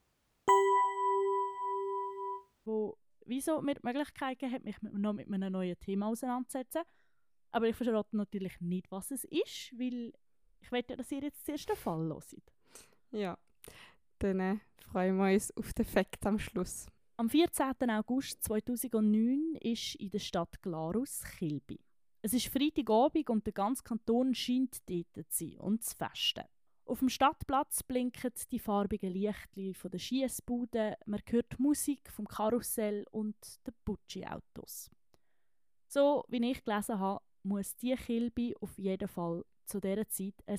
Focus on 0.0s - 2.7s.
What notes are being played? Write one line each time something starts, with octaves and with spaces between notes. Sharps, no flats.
G4 B5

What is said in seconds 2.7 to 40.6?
wo wieso mir die Möglichkeit gegeben mich noch mit einem neuen Thema auseinanderzusetzen. Aber ich verrate natürlich nicht, was es ist, weil ich möchte, dass ihr jetzt zuerst den Fall hört. Ja, dann äh, freuen wir uns auf den Fakt am Schluss. Am 14. August 2009 ist in der Stadt Glarus Kilby. Es ist Freitagabend und der ganze Kanton scheint dort zu sein und zu festen. Auf dem Stadtplatz blinken die farbigen Lichtli der Schiessbude, man hört Musik vom Karussell und der Putschi-Autos. So wie ich gelesen habe, muss die Kilby auf jeden Fall zu dieser Zeit ein